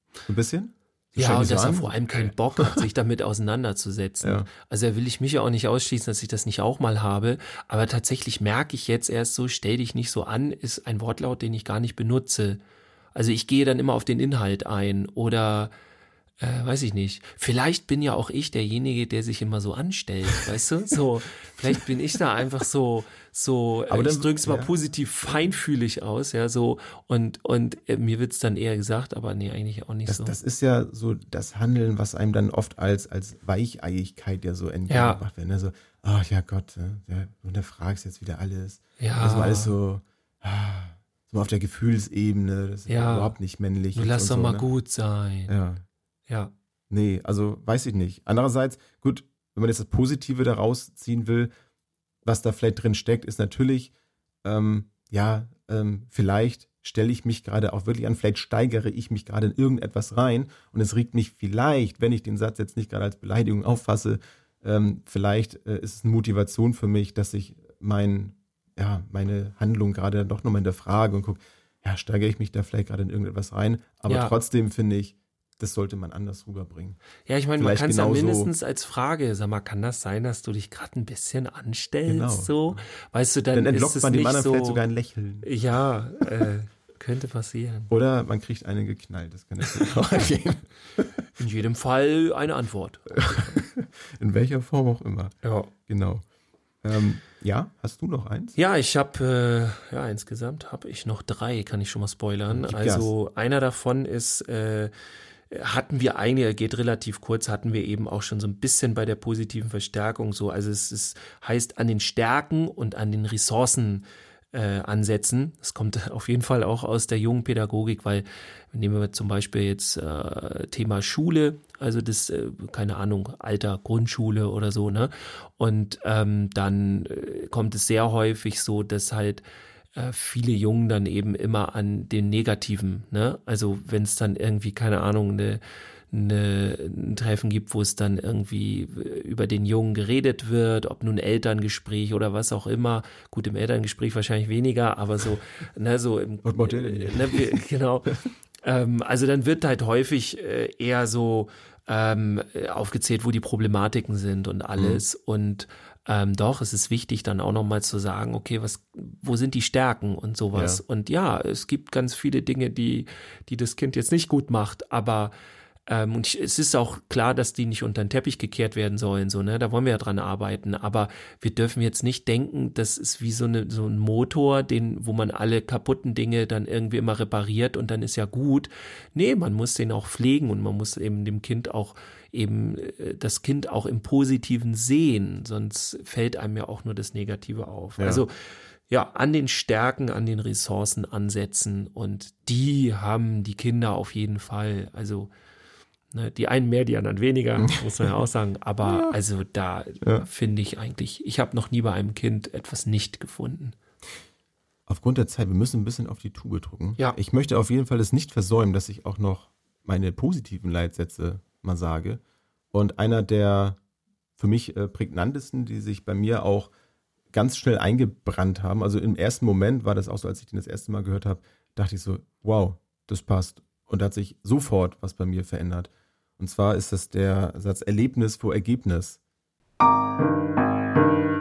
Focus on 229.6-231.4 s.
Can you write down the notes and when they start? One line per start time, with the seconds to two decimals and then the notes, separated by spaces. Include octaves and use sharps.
229.80 G#1 A#5 D6
230.19 G2 D#3
230.57 G#1
230.95 G2 D#3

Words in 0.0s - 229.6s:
Ein bisschen? So ja, und dass er vor allem keinen Bock hat, sich damit auseinanderzusetzen. Ja. Also da will ich mich ja auch nicht ausschließen, dass ich das nicht auch mal habe. Aber tatsächlich merke ich jetzt erst so, stell dich nicht so an, ist ein Wortlaut, den ich gar nicht benutze. Also ich gehe dann immer auf den Inhalt ein oder äh, weiß ich nicht. Vielleicht bin ja auch ich derjenige, der sich immer so anstellt, weißt du? So, vielleicht bin ich da einfach so, so, äh, Aber dann, ich drück's mal ja. positiv feinfühlig aus, ja, so, und, und äh, mir wird's dann eher gesagt, aber nee, eigentlich auch nicht das, so. Das ist ja so das Handeln, was einem dann oft als, als Weicheiigkeit ja so entgegengebracht ja. wird, ne? So, ach oh, ja Gott, ne? ja, und da fragst jetzt wieder alles. Ja. Das war alles so, ah, so auf der Gefühlsebene, das ist ja. überhaupt nicht männlich. Du lass doch so, mal ne? gut sein. Ja. Ja. Nee, also weiß ich nicht. Andererseits, gut, wenn man jetzt das Positive daraus ziehen will, was da vielleicht drin steckt, ist natürlich, ähm, ja, ähm, vielleicht stelle ich mich gerade auch wirklich an, vielleicht steigere ich mich gerade in irgendetwas rein und es regt mich vielleicht, wenn ich den Satz jetzt nicht gerade als Beleidigung auffasse, ähm, vielleicht äh, ist es eine Motivation für mich, dass ich mein, ja, meine Handlung gerade doch nochmal hinterfrage und gucke, ja, steigere ich mich da vielleicht gerade in irgendetwas rein. Aber Ja. trotzdem finde ich, das sollte man anders rüberbringen. Ja, ich meine, man Vielleicht kann es ja mindestens als Frage, sag mal, kann das sein, dass du dich gerade ein bisschen anstellst, Genau. so? Weißt du, dann, Dann ist entlockt es man dem anderen so, vielleicht sogar ein Lächeln. Ja, äh, könnte passieren. Oder man kriegt einen geknallt. Das kann natürlich auch gehen. In jedem Fall eine Antwort. In welcher Form auch immer. Ja. Genau. Ähm, ja, hast du noch eins? Ja, ich habe äh, ja insgesamt habe ich noch drei, kann ich schon mal spoilern. Gib Also einer davon ist äh, hatten wir er geht relativ kurz, hatten wir eben auch schon so ein bisschen bei der positiven Verstärkung so. Also es ist, heißt an den Stärken und an den Ressourcen äh, ansetzen. Das kommt auf jeden Fall auch aus der jungen Pädagogik, weil nehmen wir zum Beispiel jetzt äh, Thema Schule, also das, äh, keine Ahnung, Alter, Grundschule oder so, ne? Und ähm, dann äh, kommt es sehr häufig so, dass halt äh, viele Jungen dann eben immer an den Negativen, ne? Also wenn es dann irgendwie, keine Ahnung, eine eine, ein Treffen gibt, wo es dann irgendwie über den Jungen geredet wird, ob nun Elterngespräch oder was auch immer. Gut, im Elterngespräch wahrscheinlich weniger, aber so, ne, so im, Und Modelle. ne, genau. ähm, also dann wird halt häufig äh, eher so ähm, aufgezählt, wo die Problematiken sind und alles. Und ähm, doch, es ist wichtig, dann auch nochmal zu sagen, okay, was, wo sind die Stärken und sowas. Ja. Und ja, es gibt ganz viele Dinge, die, die das Kind jetzt nicht gut macht, aber ähm, und ich, es ist auch klar, dass die nicht unter den Teppich gekehrt werden sollen, so, ne? Da wollen wir ja dran arbeiten. Aber wir dürfen jetzt nicht denken, das ist wie so, eine, so ein Motor, den, wo man alle kaputten Dinge dann irgendwie immer repariert und dann ist ja gut. Nee, man muss den auch pflegen und man muss eben dem Kind auch eben äh, das Kind auch im Positiven sehen, sonst fällt einem ja auch nur das Negative auf. Ja. Also ja, an den Stärken, an den Ressourcen ansetzen und die haben die Kinder auf jeden Fall. Also ne, die einen mehr, die anderen weniger, muss man ja auch sagen. Aber also da Ja. finde ich eigentlich, ich habe noch nie bei einem Kind etwas nicht gefunden. Aufgrund der Zeit, wir müssen ein bisschen auf die Tube drücken. Ja. Ich möchte auf jeden Fall es nicht versäumen, dass ich auch noch meine positiven Leitsätze mal sage. Und einer der für mich äh, prägnantesten, die sich bei mir auch ganz schnell eingebrannt haben. Also im ersten Moment war das auch so, als ich den das erste Mal gehört habe, dachte ich so, wow, das passt. Und da hat sich sofort was bei mir verändert. Und zwar ist das der Satz Erlebnis vor Ergebnis,